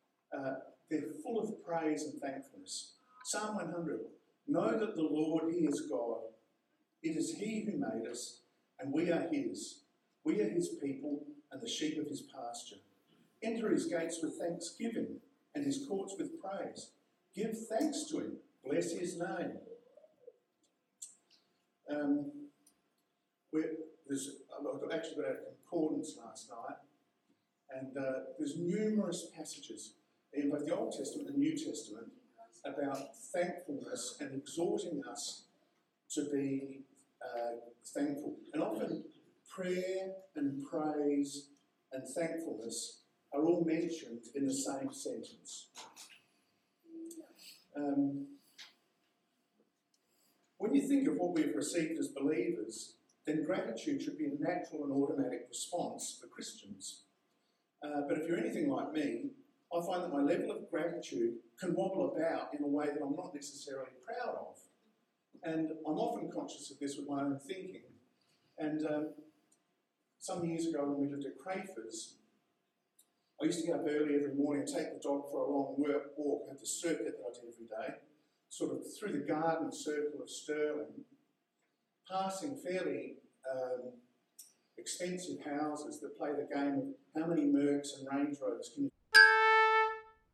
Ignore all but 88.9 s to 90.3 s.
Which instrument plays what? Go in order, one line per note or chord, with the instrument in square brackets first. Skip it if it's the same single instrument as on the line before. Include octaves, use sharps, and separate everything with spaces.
[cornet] A4 [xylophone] G6 G#6